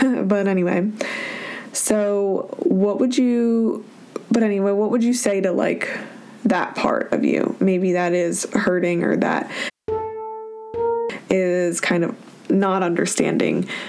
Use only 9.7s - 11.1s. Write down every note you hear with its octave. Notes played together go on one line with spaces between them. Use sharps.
A4
A#4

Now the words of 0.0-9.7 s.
but anyway, so what would you? But anyway, what would you say to like that part of you? Maybe that is hurting, or that